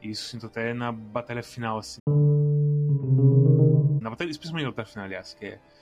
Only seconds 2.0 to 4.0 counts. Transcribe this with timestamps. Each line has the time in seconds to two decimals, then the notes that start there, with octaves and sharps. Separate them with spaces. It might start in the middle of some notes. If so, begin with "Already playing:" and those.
2.07 D3
2.89 C#3
3.03 C3
3.18 C#3
3.32 D#3
3.46 D#3
3.59 D#3
3.74 D3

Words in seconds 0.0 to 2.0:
E isso sinto até na batalha final, assim.